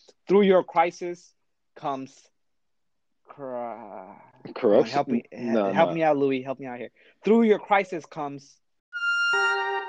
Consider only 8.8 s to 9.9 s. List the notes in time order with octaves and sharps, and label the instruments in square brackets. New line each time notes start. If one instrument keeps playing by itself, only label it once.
[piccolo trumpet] F6
[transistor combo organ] G4 A#5